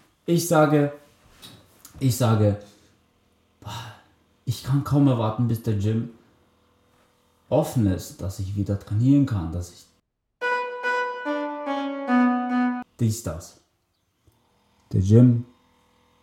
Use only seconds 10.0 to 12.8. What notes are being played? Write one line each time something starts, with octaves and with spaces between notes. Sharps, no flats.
B4
B4
D4
C#4
B3
B3